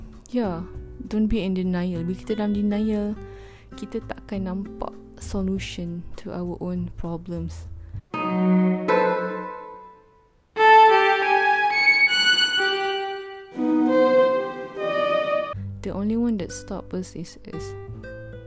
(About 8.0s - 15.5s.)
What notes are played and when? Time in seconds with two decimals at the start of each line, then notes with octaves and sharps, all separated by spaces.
8.14 F#3 D#4
8.88 A4 B4 C5
10.57 A4
10.92 G4
11.25 G#5
11.73 C#7
12.09 F#6
12.59 G4
13.54 B3 D#4
13.89 C5
14.34 G4
14.80 D5 D#5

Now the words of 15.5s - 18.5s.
The only one that stop us is us.